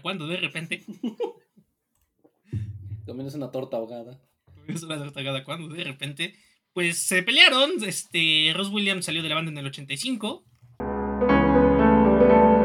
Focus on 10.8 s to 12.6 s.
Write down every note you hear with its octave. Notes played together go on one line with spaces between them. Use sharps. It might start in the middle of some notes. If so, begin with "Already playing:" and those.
Already playing: C#2 B2
B3
C#2 C#3 E3 C#4
B3
A3
G3
B3
A3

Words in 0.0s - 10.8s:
¿Cuándo? De repente. Comiéndose una torta ahogada. Comiéndose una torta ahogada cuando de repente, pues se pelearon. Este, Ross Williams salió de la banda en el 85.